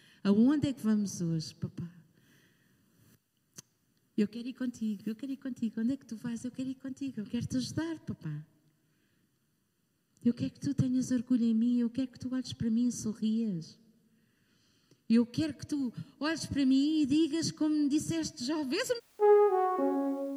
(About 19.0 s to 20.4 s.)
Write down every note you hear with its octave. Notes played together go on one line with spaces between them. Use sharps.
G#4
F#4
C#4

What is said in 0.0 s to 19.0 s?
Aonde é que vamos hoje, papá? Eu quero ir contigo, eu quero ir contigo. Onde é que tu vais? Eu quero ir contigo, eu quero te ajudar, papá. Eu quero que tu tenhas orgulho em mim, eu quero que tu olhes para mim e sorrias. Eu quero que tu olhes para mim e digas, como me disseste, Jó, vês o